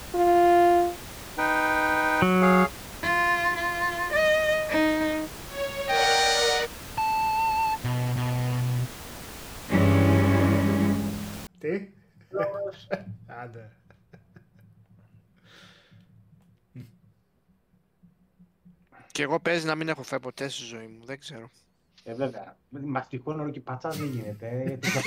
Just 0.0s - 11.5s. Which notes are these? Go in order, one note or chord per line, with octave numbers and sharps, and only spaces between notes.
F4
D#4 B4 G5
F#3
G#4 C#5 F5
F4
F4
D#5
D#4
C#5
A#4 B4 D5 D#5 F#5 G5
A5
B2
B2
G2 E3 G3 G#3 C#4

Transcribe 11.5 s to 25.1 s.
τι, άντε. Και εγώ παίζει να μην έχω φάει ποτέ στη ζωή μου, δεν ξέρω. Ε, βέβαια. Μα τυχόν όλο και πατσά δεν γίνεται. ε, τι θα